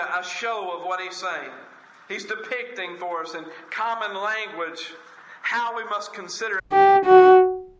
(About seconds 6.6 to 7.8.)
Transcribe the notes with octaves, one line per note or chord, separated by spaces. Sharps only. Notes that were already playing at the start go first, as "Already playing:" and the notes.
G4
F#4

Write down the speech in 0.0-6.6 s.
a, show of what he's saying. He's depicting for us in common language how we must consider